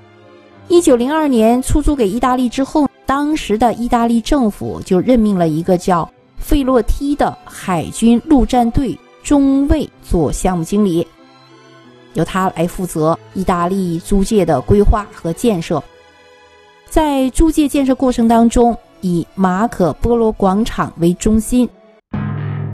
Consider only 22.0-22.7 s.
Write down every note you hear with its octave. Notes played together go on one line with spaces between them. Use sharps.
G#2 D3 G#3
G2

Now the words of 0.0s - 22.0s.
一九零二年出租给意大利之后，当时的意大利政府就任命了一个叫费洛梯的海军陆战队中尉做项目经理，由他来负责意大利租界的规划和建设。在租界建设过程当中，以马可波罗广场为中心，